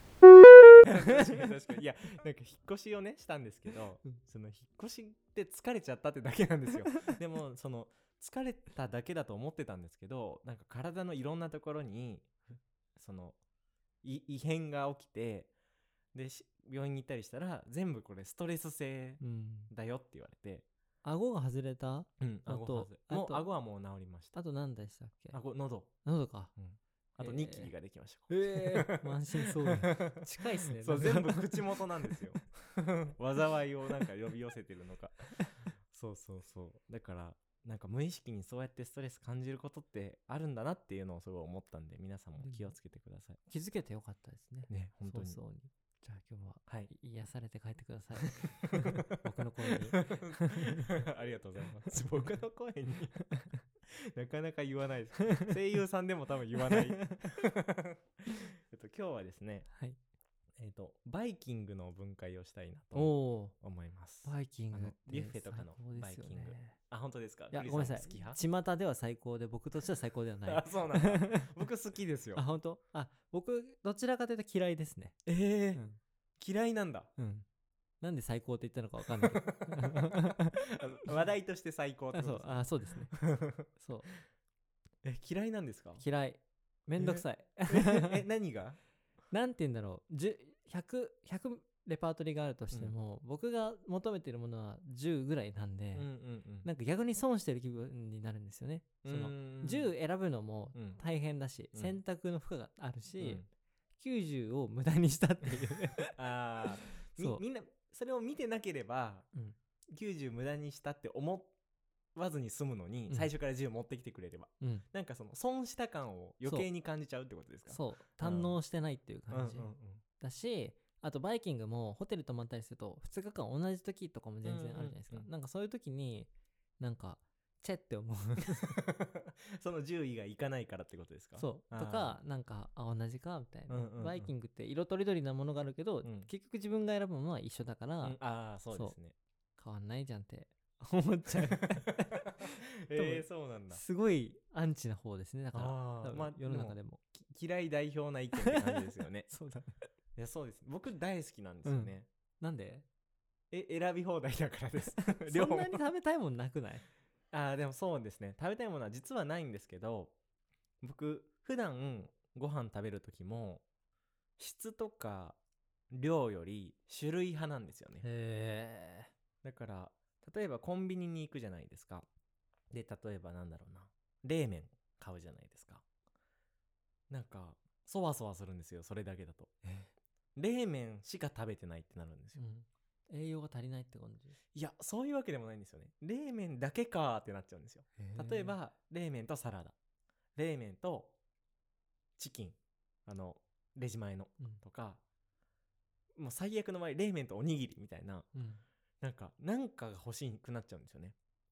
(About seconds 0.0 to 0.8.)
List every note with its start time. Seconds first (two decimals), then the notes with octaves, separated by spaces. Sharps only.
0.22 F#4
0.44 B4
0.63 A#4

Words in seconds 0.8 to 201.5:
確かに確かに。いやなんか引っ越しをねしたんですけど、うん。その引っ越しって疲れちゃったってだけなんですよ。でもその疲れただけだと思ってたんですけどなんか体のいろんなところにそのい異変が起きてでし病院に行ったりしたら全部これストレス性うんだよって言われて、顎が外れた？うん、あと顎外れもう顎はもう治りました。あと何でしたっけ？顎喉、喉か。うん、あとえーニキビができました、ええ満身創痍。近いっすね。そう全部口元なんですよ。災いをなんか呼び寄せてるのか。そうそうそう。だからなんか無意識にそうやってストレス感じることってあるんだなっていうのをすごい思ったんで皆さんも気をつけてください。気づけてよかったですね。ね本当に。早々にじゃあ今日ははい。癒されて帰ってください。僕の声に。ありがとうございます。僕の声に？なかなか言わないです。声優さんでも多分言わない。えっと今日はですねはい。えっとバイキングの分解をしたいなと思います。バイキングビュッフェとかのバイキングあ本当ですか？いやごめんなささ好き巷では最高で僕としては最高ではない。あそうなんだ。僕好きですよ。あ本当？あ僕どちらかというと嫌いですね。えー。うん、嫌いなんだ。うん、なんで最高って言ったのかわかんない。話題として最高ってあそうことですあそう。ですね。そう。え嫌いなんですか？嫌い。めんどくさい。ええ何が？なんて言うんだろう。10 100, 100レパートリーがあるとしても、僕が求めてるものは10ぐらいなんで、うんうんうん。なんか逆に損してる気分になるんですよね。そのうん10選ぶのもうん。大変だし、うん。選択の負荷があるうし、ん 90を無駄にしたっていう。あー。そう。みみんなそれを見てなければうん。90無駄にしたって思 わずに済むのに、うん。最初から10持ってきてくれれば。うん、なんかその損した感を余計に感じちゃうってことですか？そう。堪能してないっていう感じ、うんうん。だしあとバイキングもホテル泊まったりすると2日間同じ時とかも全然あるじゃないですか、うんうんうんなんかそういう時に なんかチェって思う。その10位がいかないからってことですか？そう。とかなんかあ同じかみたいな、うんうんうん。バイキングって色とりどりなものがあるけど、うん。結局自分が選ぶものは一緒だから、うん。ああそうですね。変わんないじゃんって思っちゃう。えー、そうなんだ。すごいアンチな方ですね。だからまあ世の中でも。き 嫌い代表な意見って感じですよね。そうだいやそうです。僕大好きなんですよね、なんで？え選び放題だからです。そんなに食べたいもんなくない？ああでもそうですね。食べたいものは実はないんですけど僕普段ご飯食べる時も質とか量より種類派なんですよね。へえだから例えばコンビニに行くじゃないですか。で例えばなんだろうな。冷麺買うじゃないですか。なんかそわそわするんですよそれだけだと冷麺しか食べてないってなるんですよ、うん、栄養が足りないって感じ？いやそういうわけでもないんですよね。冷麺だけかーってなっちゃうんですよ。例えば冷麺とサラダ。冷麺とチキン。あのレジ前のうん。とか。もう最悪の場合冷麺とおにぎりみたいな。うん。なんかなんかが欲しくなっちゃうんですよね。